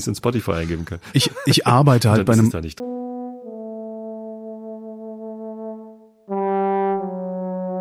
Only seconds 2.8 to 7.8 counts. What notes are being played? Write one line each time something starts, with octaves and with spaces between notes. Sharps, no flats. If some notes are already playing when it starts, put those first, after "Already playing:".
Already playing: B3
A3
G3
F#3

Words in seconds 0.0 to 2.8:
ich es in Spotify eingeben kann. Ich, ich arbeite halt bei einem,